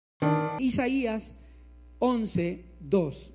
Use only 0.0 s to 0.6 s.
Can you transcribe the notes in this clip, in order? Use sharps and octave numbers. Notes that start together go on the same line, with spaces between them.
D#3 D4